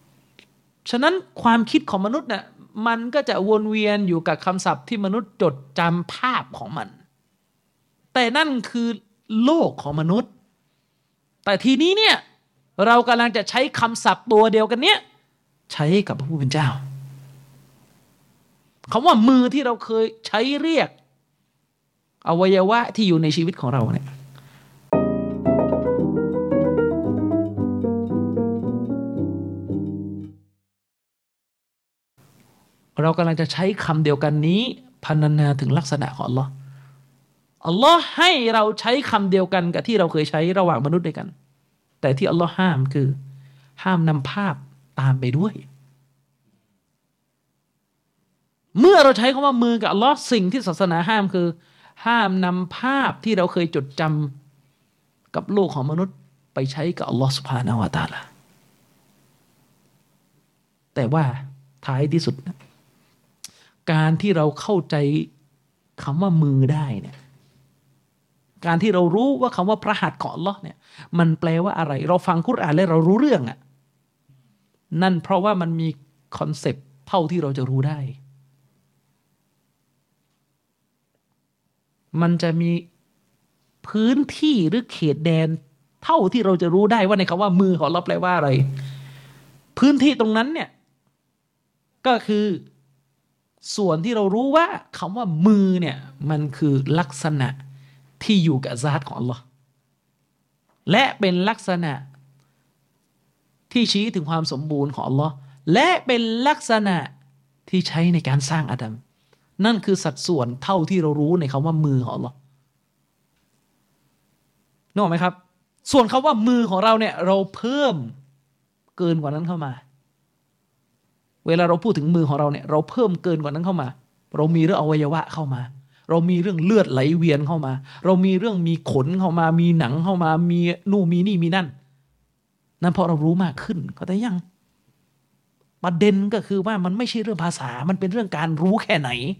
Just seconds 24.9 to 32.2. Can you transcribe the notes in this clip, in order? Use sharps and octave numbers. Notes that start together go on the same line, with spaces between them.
E2 C#3 G3 D#5
E2 C#3 G3 E5
D#5
D#5
B4
E2 D#3 G3
A#4
B4
E2 D#3 G3 C#5
B4
A#4
E4
G#2 G3 B3
D#4
E4
G2 G3 B3
A#3
G#2 E3 G3 B3
A#3
A#2 G3 B3
C#4
G2 E3 G3
G2 D#3 G3